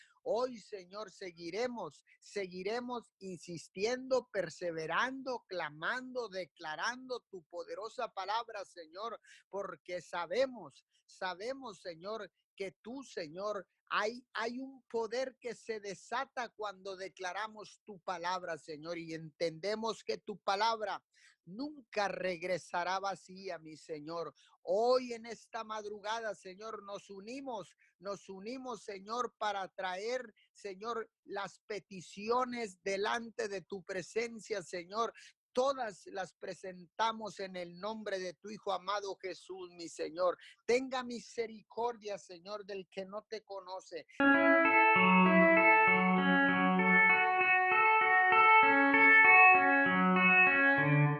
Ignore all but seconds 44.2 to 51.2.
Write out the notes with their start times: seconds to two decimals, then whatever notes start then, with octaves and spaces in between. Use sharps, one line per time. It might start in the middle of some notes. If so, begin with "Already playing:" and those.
Already playing: C#4
44.34 E4
44.65 A4
44.96 F#3
45.26 E4
45.57 A4
45.87 F#3
46.18 C#4
46.49 F#3
46.79 A4
47.10 F#4
47.41 F#4
47.72 A4
48.01 F#4
48.32 A4
48.63 C#4
48.94 A4
49.25 F#4
49.55 C#4
49.86 F#3
50.16 F#4
50.47 C#4
50.78 D3